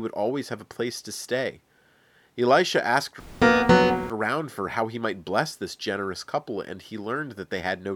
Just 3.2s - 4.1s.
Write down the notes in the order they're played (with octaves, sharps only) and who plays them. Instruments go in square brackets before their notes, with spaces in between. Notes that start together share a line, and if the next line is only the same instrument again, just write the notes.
[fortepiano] A#3 [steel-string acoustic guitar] B3
[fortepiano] F#3 [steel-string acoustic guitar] B3